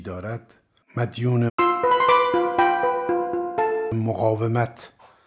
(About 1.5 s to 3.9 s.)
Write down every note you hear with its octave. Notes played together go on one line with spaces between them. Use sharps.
F4 C6 E6
B4
B5
C6
B4 B5 D6
F4
F4 G5 B5
B4
F4
F4
A4 F5 A5